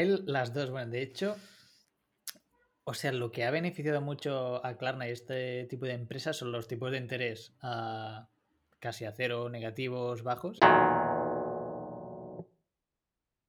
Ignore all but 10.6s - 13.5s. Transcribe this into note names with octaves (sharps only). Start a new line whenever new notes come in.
B1 E2 A#2 D#3 F#3